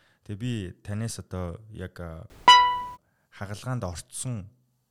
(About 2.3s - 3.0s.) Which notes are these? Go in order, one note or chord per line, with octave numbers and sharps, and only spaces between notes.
B5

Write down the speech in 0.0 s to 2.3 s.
Тэгээ би танаас одоо яг